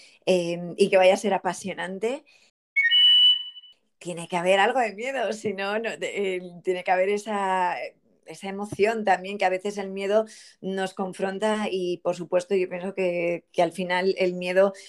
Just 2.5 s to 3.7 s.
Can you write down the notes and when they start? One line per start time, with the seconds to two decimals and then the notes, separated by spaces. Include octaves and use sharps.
2.76 C#7
2.84 A#6
2.91 F#7